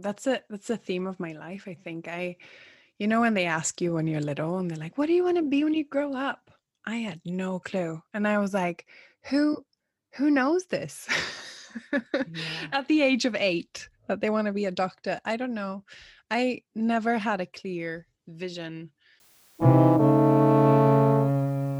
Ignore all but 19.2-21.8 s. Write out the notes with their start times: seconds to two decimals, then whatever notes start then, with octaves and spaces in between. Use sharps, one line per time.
19.61 C3 E3 D#4
19.99 C#3 A3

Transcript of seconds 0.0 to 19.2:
That's a that's a theme of my life, I think. I you know when they ask you when you're little and they're like, "What do you want to be when you grow up?" I had no clue. And I was like, "Who who knows this?" Yeah. At the age of 8 that they want to be a doctor. I don't know. I never had a clear vision